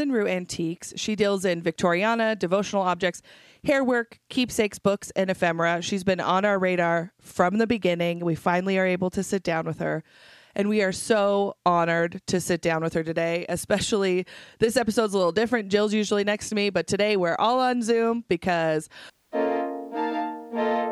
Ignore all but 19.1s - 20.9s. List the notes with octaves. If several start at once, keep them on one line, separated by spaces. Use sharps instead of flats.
A#3 C#4 F4 A4 D#5
A#3 D#4 A#4 F5 A5
A#3 F4 A4 D#5